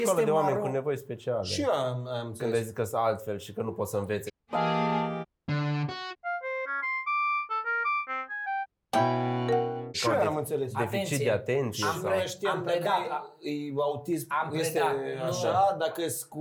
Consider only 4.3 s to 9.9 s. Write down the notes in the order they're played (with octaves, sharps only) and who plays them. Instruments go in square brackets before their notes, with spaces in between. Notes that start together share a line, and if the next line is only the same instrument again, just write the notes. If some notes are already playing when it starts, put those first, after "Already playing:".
[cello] E3 G4 [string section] A#3 G#4 [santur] D#5 F5 E6 [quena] A5
[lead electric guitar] D3
F#4
[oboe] F5
C5
C#4
C6
D6
A4
A#4
D6
C4
G#5
G5
[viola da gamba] B2 [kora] C#4 E4 [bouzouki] G5
[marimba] A#4 F#5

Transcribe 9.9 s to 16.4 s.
Și că eu au am de- înțeles. Deficit Atenție. de atenție. Am sau... pre- Nu știam am dacă predat e- la- e autism, Am este predat, nu. așa, dacă e cu...